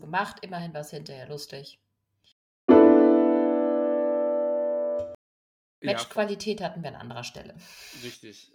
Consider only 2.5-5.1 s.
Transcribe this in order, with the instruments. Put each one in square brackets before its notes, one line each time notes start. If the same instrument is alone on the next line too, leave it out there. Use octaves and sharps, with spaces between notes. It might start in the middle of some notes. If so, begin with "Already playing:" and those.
[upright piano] B3 D4 E4 F4 A4 B4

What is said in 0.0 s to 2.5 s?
so gemacht, immerhin war es hinterher lustig.